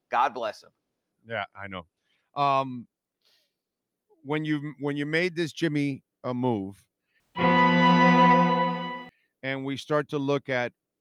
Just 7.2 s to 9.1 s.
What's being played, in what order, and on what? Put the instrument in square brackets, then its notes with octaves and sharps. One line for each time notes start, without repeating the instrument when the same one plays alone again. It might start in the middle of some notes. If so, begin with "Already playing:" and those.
[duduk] F3 [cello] B3 [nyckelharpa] B5